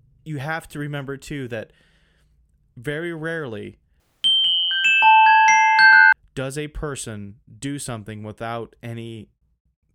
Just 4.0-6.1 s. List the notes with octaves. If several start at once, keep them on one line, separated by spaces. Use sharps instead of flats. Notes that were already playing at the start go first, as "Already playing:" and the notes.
G7
F#7
G6
E7
A5
G#6
C7
G6
F#6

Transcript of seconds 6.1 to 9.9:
does a person do something without any